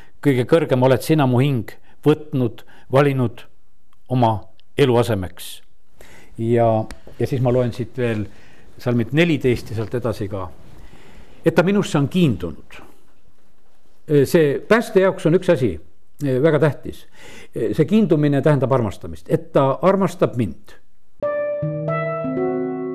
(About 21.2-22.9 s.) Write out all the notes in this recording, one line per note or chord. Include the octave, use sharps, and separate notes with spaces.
D5
D#3
E5
C4
F#4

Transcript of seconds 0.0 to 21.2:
kõige kõrgem oled sina mu hing võtnud, valinud oma eluasemeks. ja, ja siis ma loen siit veel salmid neliteist ja sealt edasi ka. et ta minusse on kiindunud see pääste jaoks on üks asi väga tähtis. Äh, see kiindumine tähendab armastamist, et ta armastab mind.